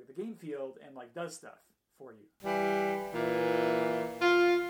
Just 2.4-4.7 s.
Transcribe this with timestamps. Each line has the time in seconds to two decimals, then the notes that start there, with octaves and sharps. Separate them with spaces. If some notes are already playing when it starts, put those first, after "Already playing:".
2.44 E3 G3
3.13 A#2 E3
4.22 F4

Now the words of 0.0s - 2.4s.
the game field and like does stuff for you.